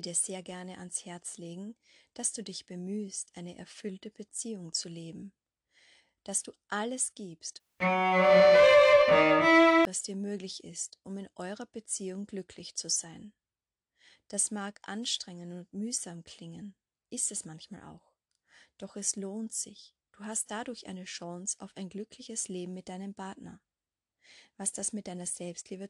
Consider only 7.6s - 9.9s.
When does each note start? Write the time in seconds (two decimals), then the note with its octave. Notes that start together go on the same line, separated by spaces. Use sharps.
7.80 F#3
8.20 D5
8.53 C5
9.08 D#3
9.42 E4